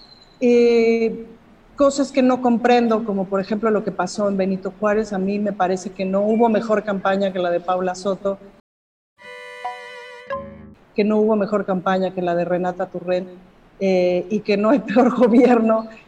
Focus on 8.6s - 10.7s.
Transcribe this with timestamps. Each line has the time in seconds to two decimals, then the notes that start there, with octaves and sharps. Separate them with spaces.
9.21 B4 D5 C6
9.65 F#5 B5
10.30 D#2 G#2 C#5 C6